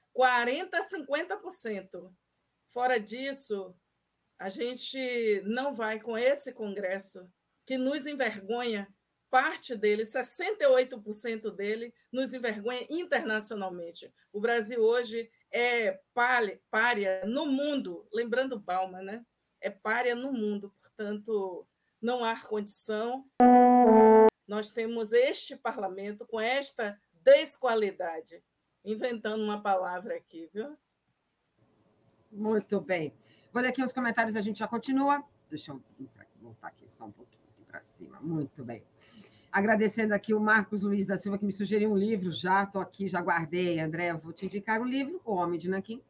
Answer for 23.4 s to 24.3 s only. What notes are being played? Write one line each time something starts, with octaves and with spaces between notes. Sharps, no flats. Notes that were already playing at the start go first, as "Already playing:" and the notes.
Already playing: B3
A3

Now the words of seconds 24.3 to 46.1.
Nós temos este parlamento com esta desqualidade, inventando uma palavra aqui, viu? Muito bem. Vou ler aqui os comentários, a gente já continua. Deixa eu voltar aqui só um pouquinho para cima. Muito bem. Agradecendo aqui o Marcos Luiz da Silva, que me sugeriu um livro, já estou aqui, já guardei. André, vou te indicar um livro, O Homem de Nanquim.